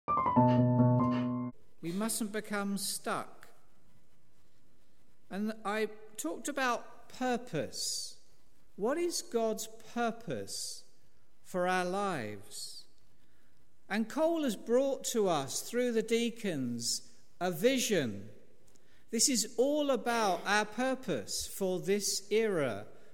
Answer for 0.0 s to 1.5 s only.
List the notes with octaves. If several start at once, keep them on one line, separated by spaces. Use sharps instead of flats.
D6
C6
B5
B2 A5
B2
B2
B2 C6